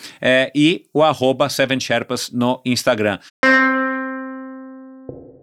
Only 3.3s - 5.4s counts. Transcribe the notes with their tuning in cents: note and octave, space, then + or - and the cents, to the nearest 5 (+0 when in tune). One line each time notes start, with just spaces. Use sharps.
C4 +5